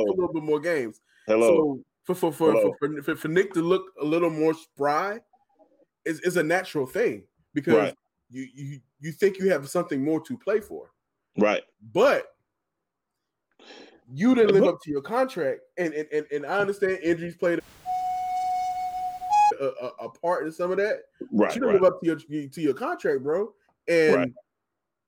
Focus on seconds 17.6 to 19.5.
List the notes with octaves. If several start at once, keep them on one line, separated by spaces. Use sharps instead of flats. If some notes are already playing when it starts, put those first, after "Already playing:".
F#5
G#5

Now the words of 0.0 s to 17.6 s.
up for a little bit more games. Hello. So for for for, Hello. for, for, for Nick to look a little more spry is, is a natural thing because right. you, you you think you have something more to play for. Right. But you didn't live up to your contract, and and, and, and I understand injuries played